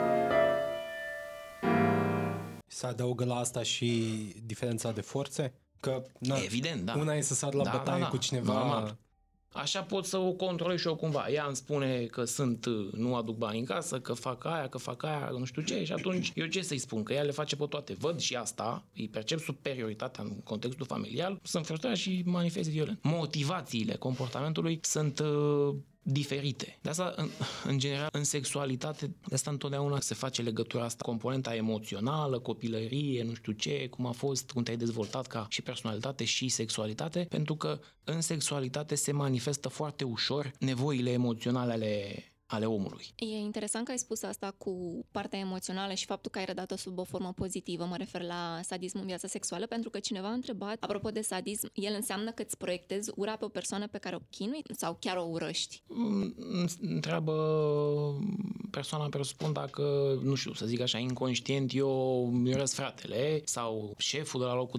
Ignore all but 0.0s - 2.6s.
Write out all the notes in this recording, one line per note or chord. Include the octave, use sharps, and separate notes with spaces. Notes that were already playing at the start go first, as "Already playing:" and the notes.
Already playing: F2 C#3 F3 A#3 D#5 F5
D5 E5
G#2 E3 G3 A#3